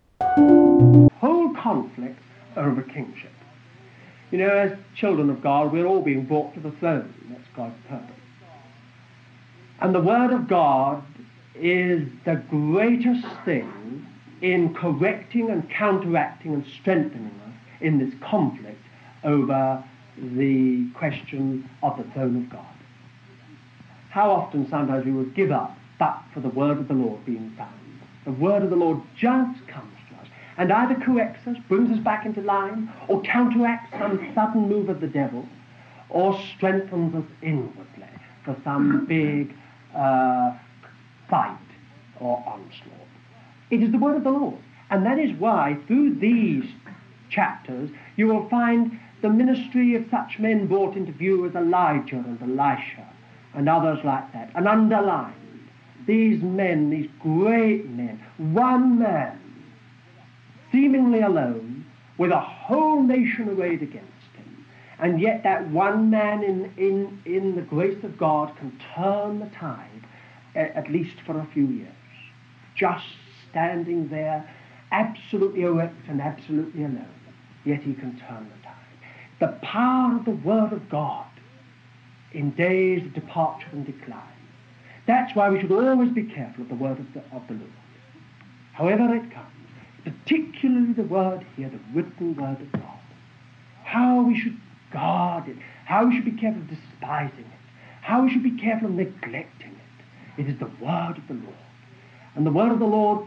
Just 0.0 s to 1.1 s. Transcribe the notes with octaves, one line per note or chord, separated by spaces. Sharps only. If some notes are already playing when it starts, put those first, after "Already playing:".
F#5
D4
F4
C4
B2
D4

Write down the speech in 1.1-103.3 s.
whole conflict over kingship. You know, as children of God, we're all being brought to the throne. That's God's purpose. And the Word of God is the greatest thing in correcting and counteracting and strengthening us in this conflict over the question of the throne of God. How often sometimes we would give up but for the word of the Lord being found. The word of the Lord just comes and either corrects us, brings us back into line, or counteracts some sudden move of the devil, or strengthens us inwardly for some big uh, fight or onslaught. It is the word of the Lord. And that is why through these chapters you will find the ministry of such men brought into view as Elijah and Elisha and others like that, and underlined these men, these great men, one man, seemingly alone, with a whole nation arrayed against him. And yet that one man in, in, in the grace of God can turn the tide, at least for a few years. Just standing there, absolutely erect and absolutely alone. Yet he can turn the tide. The power of the Word of God in days of departure and decline. That's why we should always be careful of the word of the, of the Lord. However it comes, particularly the word here, the written word of God. How we should guard it, how we should be careful of despising it, how we should be careful of neglecting it. It is the word of the Lord. And the word of the Lord